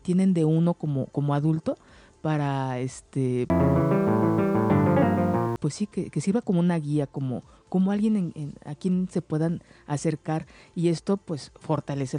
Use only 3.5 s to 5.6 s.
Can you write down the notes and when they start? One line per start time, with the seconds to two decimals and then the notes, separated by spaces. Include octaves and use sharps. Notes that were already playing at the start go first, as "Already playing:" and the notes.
Already playing: F2 E4
3.60 C#3
3.76 E3
3.91 G3
4.07 A2
4.22 E3
4.38 G3
4.55 A2
4.70 G2 D3 D4
4.86 F3
4.96 C#4
5.02 G2 A#3
5.17 F3
5.34 A#2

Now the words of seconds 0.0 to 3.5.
tienen de uno como, como adulto para este